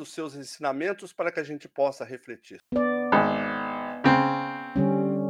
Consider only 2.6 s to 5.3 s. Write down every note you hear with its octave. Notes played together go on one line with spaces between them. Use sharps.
B3 D5
G#1
C#3 C4
D3 G3 C#4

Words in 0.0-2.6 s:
os seus ensinamentos para que a gente possa refletir